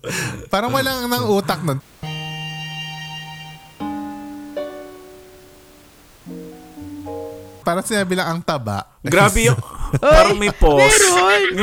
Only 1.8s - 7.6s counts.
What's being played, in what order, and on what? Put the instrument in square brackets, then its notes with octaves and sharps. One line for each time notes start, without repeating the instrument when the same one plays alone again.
[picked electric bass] D#3 [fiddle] G5 A#5
[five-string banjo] G#3 [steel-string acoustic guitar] D4
[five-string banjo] F#4 D5
[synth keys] F3 C4 D#4 A#4
F#5
F#2 D4
A#4 C5 D#5 G#5
G2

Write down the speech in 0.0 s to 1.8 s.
Parang walang ng utak nun.